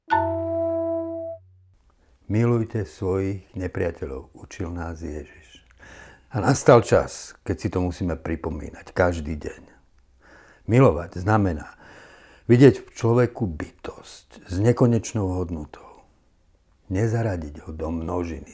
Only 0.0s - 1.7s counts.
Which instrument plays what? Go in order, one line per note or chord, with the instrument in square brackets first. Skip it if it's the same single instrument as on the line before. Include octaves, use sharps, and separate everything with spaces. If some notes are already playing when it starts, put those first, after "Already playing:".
[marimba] F#2 A5 F#6 [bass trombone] E4 [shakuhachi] E5